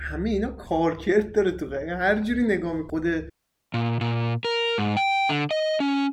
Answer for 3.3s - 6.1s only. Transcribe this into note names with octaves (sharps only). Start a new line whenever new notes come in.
A#2
A#2
A#4
G#2
G5
D3
D#5
C#4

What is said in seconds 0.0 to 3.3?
همه اینا کارکرد داره تو قضیه. هر جوری نگاه می خود